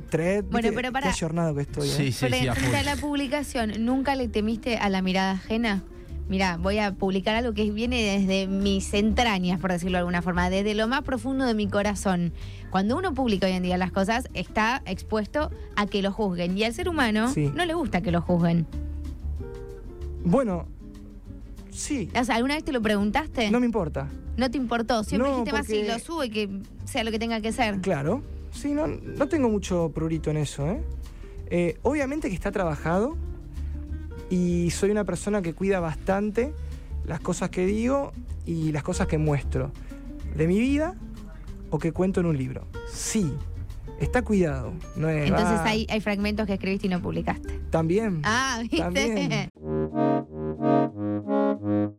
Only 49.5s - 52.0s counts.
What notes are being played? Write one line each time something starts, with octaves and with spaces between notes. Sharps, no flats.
D#2
C#3 A#3 D#4
D#2
C#3 A#3 D#4
G#2
G#3 C#4
G#2